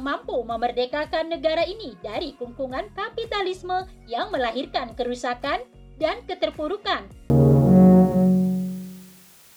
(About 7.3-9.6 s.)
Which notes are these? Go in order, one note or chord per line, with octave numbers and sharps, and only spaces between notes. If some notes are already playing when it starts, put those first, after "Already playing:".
Already playing: D#2 C#3
F#3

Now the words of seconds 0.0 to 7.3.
mampu memerdekakan negara ini dari kungkungan kapitalisme yang melahirkan kerusakan dan keterpurukan.